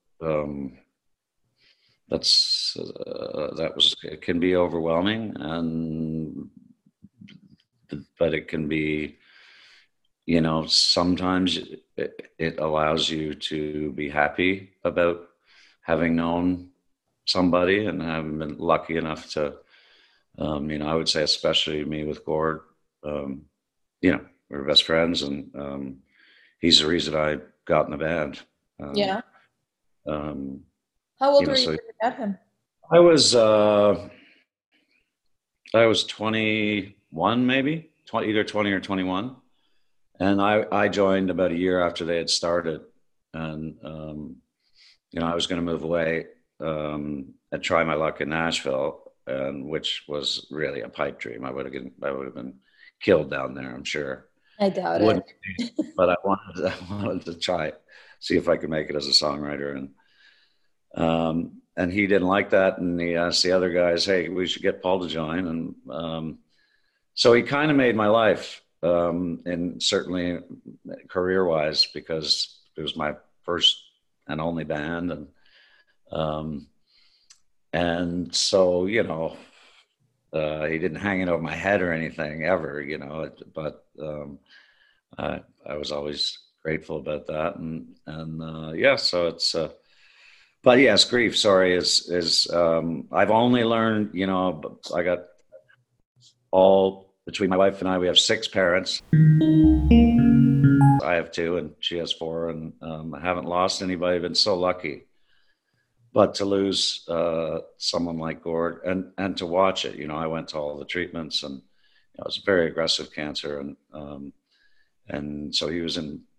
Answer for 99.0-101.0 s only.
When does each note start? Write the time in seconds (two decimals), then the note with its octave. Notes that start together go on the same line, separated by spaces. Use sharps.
99.13 D#3
99.41 D#4
99.64 C#2
99.91 A#3
100.18 C#3
100.64 C#3
100.81 G#5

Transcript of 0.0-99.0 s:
um, that's uh, that was it can be overwhelming and but it can be you know sometimes it, it allows you to be happy about having known somebody and having been lucky enough to um, you know i would say especially me with gord um, you know we're best friends and um, he's the reason i got in the band. Um, yeah. um, how old you know, were you so at him? I was uh, i was 21 maybe? 20, either 20 or 21 and I, I joined about a year after they had started, and um, you know I was going to move away um, and try my luck in Nashville, and which was really a pipe dream. I would have been I would have been killed down there. I'm sure. I doubt it. but I wanted I wanted to try it, see if I could make it as a songwriter, and um, and he didn't like that, and he asked the other guys, "Hey, we should get Paul to join," and um, so he kind of made my life um, and certainly career wise because it was my first and only band and um, and so you know uh, he didn't hang it over my head or anything ever you know but um, I, I was always grateful about that and and uh, yeah so it's uh, but yes grief sorry is is um, I've only learned you know I got all between my wife and I, we have six parents.